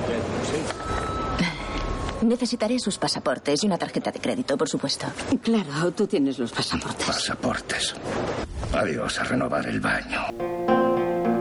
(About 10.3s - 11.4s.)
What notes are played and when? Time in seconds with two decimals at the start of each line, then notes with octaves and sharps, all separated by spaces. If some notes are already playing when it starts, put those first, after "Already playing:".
Already playing: A#2
10.40 F3
10.68 A#2 C4
10.97 F3
11.25 A#2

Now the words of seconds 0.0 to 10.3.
Necesitaré sus pasaportes y una tarjeta de crédito, por supuesto. Claro, tú tienes los pasaportes. Pasaportes. Adiós a renovar el baño.